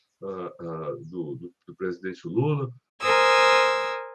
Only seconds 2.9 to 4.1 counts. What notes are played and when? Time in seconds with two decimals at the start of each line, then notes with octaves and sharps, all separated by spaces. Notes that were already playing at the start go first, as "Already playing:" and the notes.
3.02 A#4 C5 G#5 D#6 E6